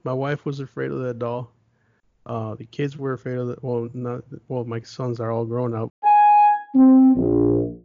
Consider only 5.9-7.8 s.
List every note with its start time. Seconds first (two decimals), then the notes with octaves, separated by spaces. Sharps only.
6.04 G#5
6.75 C4
7.16 A#1